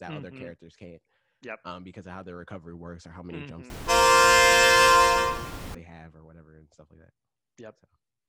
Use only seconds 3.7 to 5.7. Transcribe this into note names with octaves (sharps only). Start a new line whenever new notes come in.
A#3 F4 C5